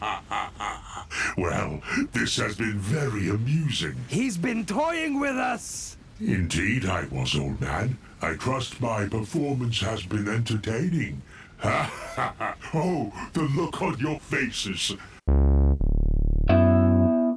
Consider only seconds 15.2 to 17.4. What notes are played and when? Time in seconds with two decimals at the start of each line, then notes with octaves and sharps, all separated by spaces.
15.28 C#2
15.80 D1
16.49 F#2 B3 E4 E5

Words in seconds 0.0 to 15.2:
Well, this has been very amusing. He's been toying with us! Indeed, I was, old man. I trust my performance has been entertaining. Ha ha ha! Oh, the look on your faces.